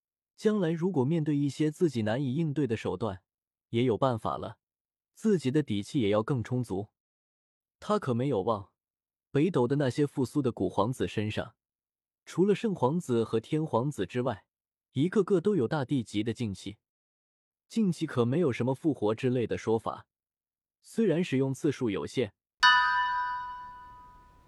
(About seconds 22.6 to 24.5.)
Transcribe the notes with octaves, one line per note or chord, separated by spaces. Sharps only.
B5 D#6 F#6 G6 A6